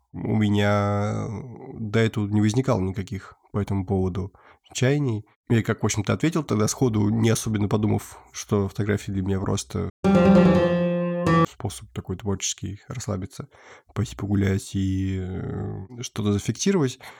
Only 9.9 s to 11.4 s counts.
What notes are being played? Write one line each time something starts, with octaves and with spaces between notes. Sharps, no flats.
G3
F3
G3
F3
E3
F3
E3